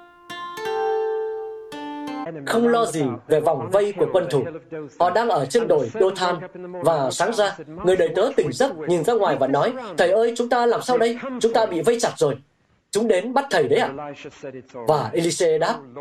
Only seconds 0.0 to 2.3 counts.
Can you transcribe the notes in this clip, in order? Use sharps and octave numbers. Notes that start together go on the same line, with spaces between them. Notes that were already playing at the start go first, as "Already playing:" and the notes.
Already playing: F4
F4
A4
G4
D4
C4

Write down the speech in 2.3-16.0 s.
Không lo gì về vòng vây của quân thủ. Họ đang ở trên đồi Dothan và sáng ra, người đầy tớ tỉnh giấc nhìn ra ngoài và nói, Thầy ơi, chúng ta làm sao đây? Chúng ta bị vây chặt rồi. Chúng đến bắt thầy đấy ạ. À? Và Elise đáp,